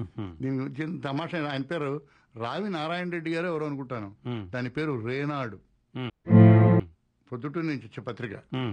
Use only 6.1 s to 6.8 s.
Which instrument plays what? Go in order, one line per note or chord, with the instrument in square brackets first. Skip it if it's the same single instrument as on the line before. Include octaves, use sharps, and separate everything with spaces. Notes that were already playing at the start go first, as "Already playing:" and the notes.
[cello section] A2 F3 A3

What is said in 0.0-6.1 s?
దీని గురించి తమాషా ఆయన పేరు రావి నారాయణ రెడ్డి గారు ఎవరు అనుకుంటాను దాని పేరు రేనాడు.